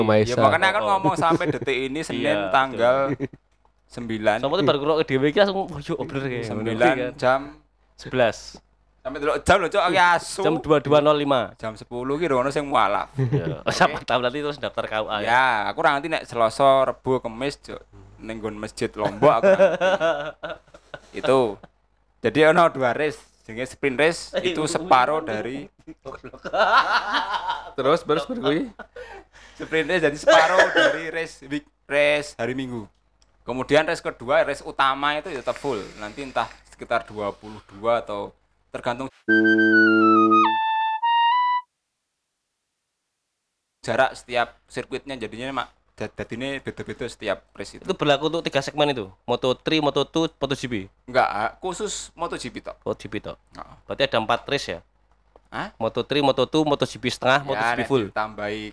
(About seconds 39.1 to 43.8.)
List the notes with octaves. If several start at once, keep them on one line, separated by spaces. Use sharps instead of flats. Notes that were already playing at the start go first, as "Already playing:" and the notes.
A2 G6
G6
G6
F#6
F6
E6
D#6
D#6
A5
A#5
B5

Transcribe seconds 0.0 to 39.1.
Maha ngerti. Ya Esa. makanya kan ngomong sampai detik ini Senin Iya, tanggal 9 Sama tuh baru kurang dhewe iki langsung yo bener kayak. 9 jam 11 sampai dulu jam lho cok ya asu. jam 22.05. Jam 10 ki ono sing mualaf. Ya, siapa tahu nanti terus daftar KUA ya. Ya, aku ora ngerti nek Selasa, Rebo, Kamis cok ning nggon masjid Lombok aku. Itu. Jadi ono dua race, jenenge sprint race itu separuh dari Terus seperti gue. sprint race jadi separuh dari race week race hari Minggu. Kemudian race kedua, race utama itu ya tetap full. Nanti entah sekitar 22 atau tergantung